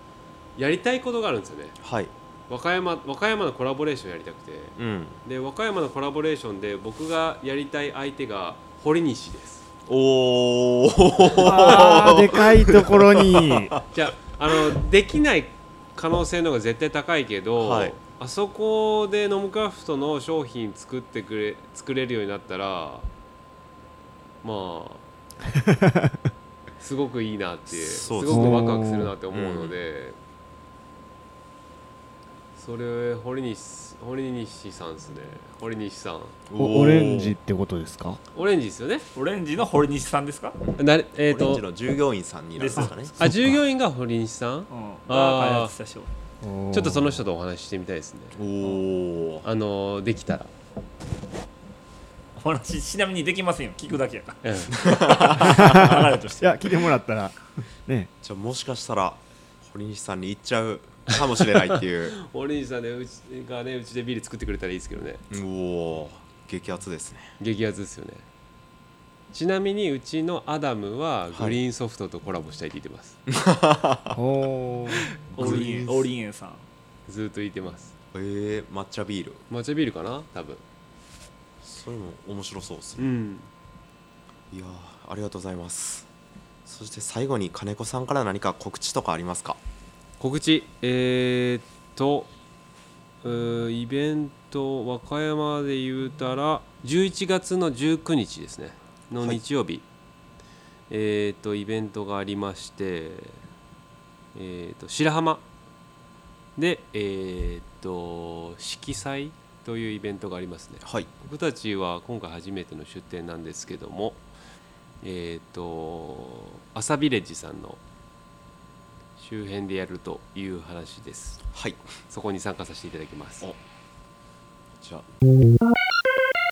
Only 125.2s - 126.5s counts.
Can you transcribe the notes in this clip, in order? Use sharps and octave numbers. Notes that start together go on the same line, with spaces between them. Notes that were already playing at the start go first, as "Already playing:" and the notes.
C3
A#2
A#3
F#5
F6
C5
C5
F5